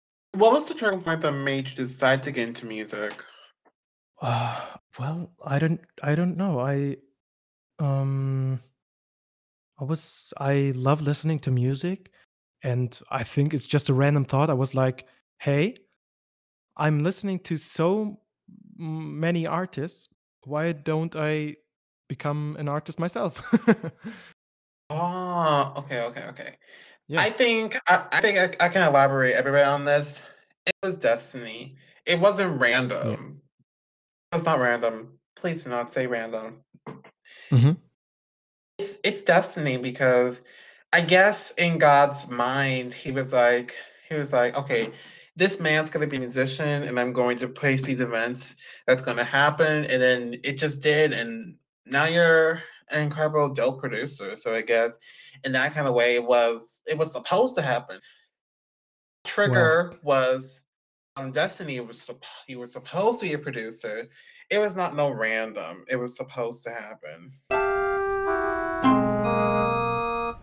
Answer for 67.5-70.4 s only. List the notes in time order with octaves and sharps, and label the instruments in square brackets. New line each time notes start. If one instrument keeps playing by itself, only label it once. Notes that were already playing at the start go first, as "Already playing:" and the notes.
[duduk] G4 [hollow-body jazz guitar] E5 A5 [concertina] F5
[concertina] E4 F#4
[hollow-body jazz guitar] B1 C4 C6 [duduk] G#3
[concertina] A#3 D#6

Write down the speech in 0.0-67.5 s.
What was the turning point that made you decide to get into music? Uh, well, I don't I don't know. I um I was I love listening to music and I think it's just a random thought. I was like, "Hey, I'm listening to so many artists. Why don't I become an artist myself?" Oh, okay, okay, okay. yeah. I think I, I think I, I can elaborate a bit on this. It was destiny. It wasn't random. It's not random. Please do not say random. Mhm. It's it's destiny because I guess in God's mind, he was like he was like, okay, this man's gonna be a musician and I'm going to place these events that's gonna happen. And then it just did, and now you're an incredible dope producer. So I guess in that kind of way it was it was supposed to happen. Wow. Trigger was on Destiny it was supp- you were supposed to be a producer. It was not no random. It was supposed to happen.